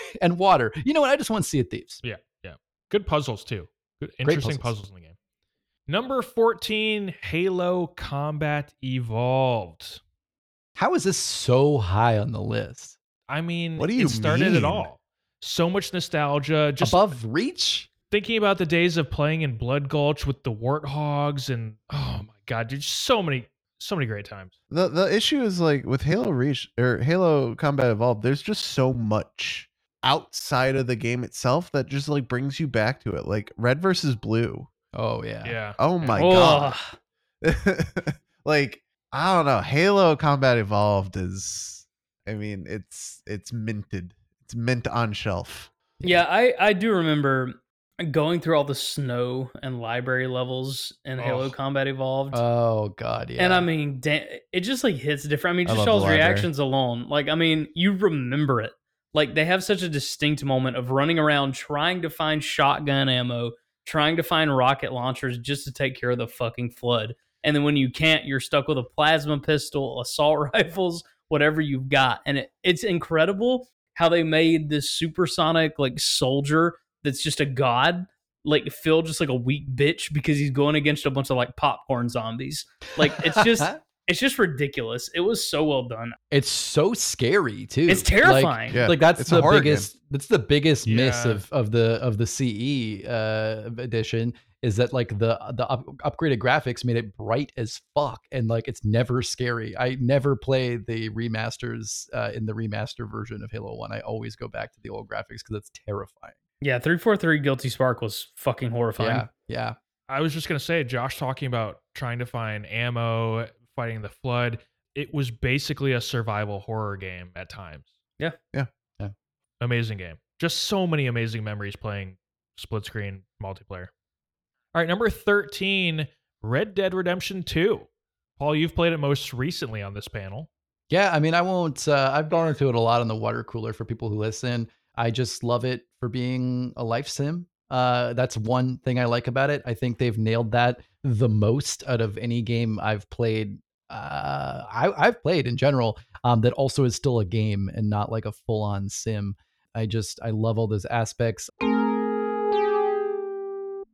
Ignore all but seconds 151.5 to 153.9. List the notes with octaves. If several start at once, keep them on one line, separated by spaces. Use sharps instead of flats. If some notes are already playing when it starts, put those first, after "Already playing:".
A3 C4 G#4 A#4
G4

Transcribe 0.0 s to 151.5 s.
and water. You know what? I just want to see it thieves. Yeah, yeah. Good puzzles too. Good, interesting puzzles. puzzles in the game. Number 14, Halo Combat Evolved. How is this so high on the list? I mean, What do you it started it all. So much nostalgia. Just Above Reach? thinking about the days of playing in Blood Gulch with the warthogs and oh my god, dude, so many so many great times. The the issue is like with Halo Reach or Halo Combat Evolved, there's just so much outside of the game itself that just like brings you back to it. Like Red versus Blue. Oh yeah. Yeah. Oh my Oh, god. like I don't know. Halo Combat Evolved is I mean, it's it's minted. It's mint on shelf. Yeah, I I do remember going through all the snow and library levels in Halo Oh. Combat Evolved. Oh god, yeah. And I mean, da- it just like hits different. I mean, just love the y'all's reactions alone. Like, I mean, you remember it. Like, they have such a distinct moment of running around trying to find shotgun ammo, trying to find rocket launchers just to take care of the fucking flood. And then when you can't, you're stuck with a plasma pistol, assault rifles, whatever you've got. And it, it's incredible how they made this supersonic like soldier that's just a god like feel just like a weak bitch because he's going against a bunch of like popcorn zombies. Like it's just it's just ridiculous. It was so well done. it's so scary too. It's Like- terrifying. Yeah. like that's it's a the horror biggest that's the biggest miss of of the of the CE uh edition is that like the the up, upgraded graphics made it bright as fuck and like it's never scary. I never play the remasters uh in the remaster version of Halo 1. I always go back to the old graphics cuz it's terrifying. Yeah, 343 Guilty Spark was fucking horrifying. Yeah. Yeah. I was just gonna say, Josh talking about trying to find ammo, fighting the flood. It was basically a survival horror game at times. Yeah. Yeah. Yeah. Amazing game. Just so many amazing memories playing split screen multiplayer. All right, number 13, Red Dead Redemption 2. Paul, you've played it most recently on this panel. Yeah, I mean, I won't. Uh, I've gone into it a lot on the water cooler for people who listen. I just love it for being a life sim. Uh, that's one thing I like about it. I think they've nailed that the most out of any game I've played. Uh, I, I've played in general. Um, that also is still a game and not like a full-on sim. I just I love all those aspects.